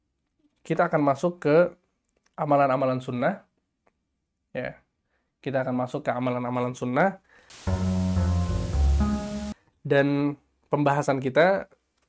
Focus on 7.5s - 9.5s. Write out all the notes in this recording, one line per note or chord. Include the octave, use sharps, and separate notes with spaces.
F#2
F2
G#1
C#2
G#3